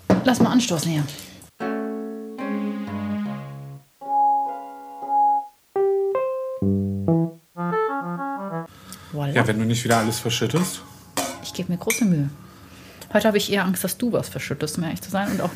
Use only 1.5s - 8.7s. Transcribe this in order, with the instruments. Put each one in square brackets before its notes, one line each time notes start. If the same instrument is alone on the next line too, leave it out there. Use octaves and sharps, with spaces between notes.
[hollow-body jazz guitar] A3 C#4 F#4
[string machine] G#3 [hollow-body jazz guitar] C4 C#4
[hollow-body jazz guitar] G2
C#2
[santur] G#3 C#4
B4 F5
C#4 G#4
[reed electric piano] G4
C5
G2
E3
[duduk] F3
A4
C#4
F3
C#4
G3
E3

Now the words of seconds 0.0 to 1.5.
lass mal anstoßen hier.